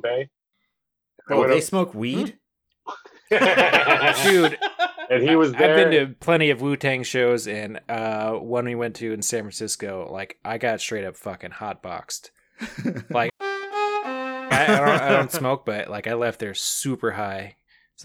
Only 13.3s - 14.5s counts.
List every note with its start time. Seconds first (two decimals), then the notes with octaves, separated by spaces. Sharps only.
13.41 G4
13.73 G#4
14.05 C4